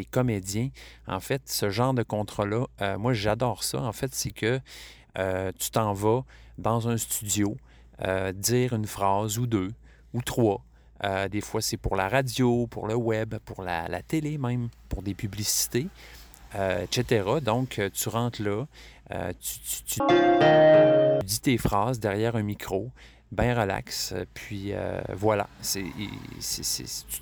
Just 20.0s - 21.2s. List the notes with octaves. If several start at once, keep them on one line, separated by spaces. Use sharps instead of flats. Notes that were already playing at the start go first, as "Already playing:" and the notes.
Already playing: C#4 D#4
F3 F5
D#3 D#5
C#3